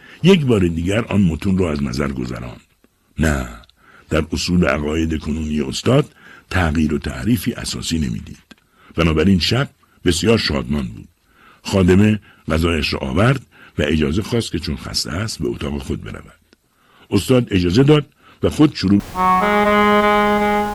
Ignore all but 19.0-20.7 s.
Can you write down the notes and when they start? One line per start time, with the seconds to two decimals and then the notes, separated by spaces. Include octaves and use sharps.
19.16 F#3
19.41 G#3
19.65 G#3
20.02 G#3
20.39 G#3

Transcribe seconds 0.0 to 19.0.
یک بار دیگر آن متون را از نظر گذران نه در اصول عقاید کنونی استاد تغییر و تعریفی اساسی نمی‌دید. بنابراین شب بسیار شادمان بود. خادمه غذایش را آورد و اجازه خواست که چون خسته است به اتاق خود برود استاد اجازه داد و خود شروع